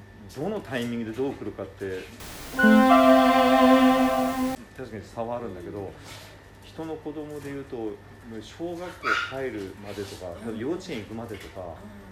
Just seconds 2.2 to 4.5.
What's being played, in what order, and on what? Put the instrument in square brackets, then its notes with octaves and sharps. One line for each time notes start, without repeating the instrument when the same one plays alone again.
[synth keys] A3 F#6 [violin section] C4
[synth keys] E5 F5 D6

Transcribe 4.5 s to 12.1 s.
確かに差はあるん。だけど人の子供でいうと小学校入るまでとか幼稚園行くまでとか